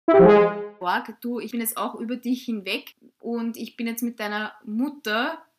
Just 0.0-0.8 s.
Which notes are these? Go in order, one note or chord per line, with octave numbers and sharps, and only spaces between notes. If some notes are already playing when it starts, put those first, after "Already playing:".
E4
G4
F3
G#3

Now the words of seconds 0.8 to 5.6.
arg, du, ich bin jetzt auch über dich hinweg und ich bin jetzt mit deiner Mutter,